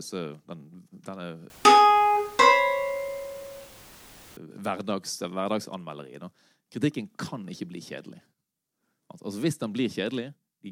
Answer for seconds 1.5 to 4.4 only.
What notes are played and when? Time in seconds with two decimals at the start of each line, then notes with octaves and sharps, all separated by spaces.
1.65 G#4
2.39 C5 C#5 B5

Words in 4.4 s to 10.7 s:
hverdags, hverdagsanmelderiet. Kritikken kan ikke bli kjedelig. Altså Hvis den blir kjedelig, de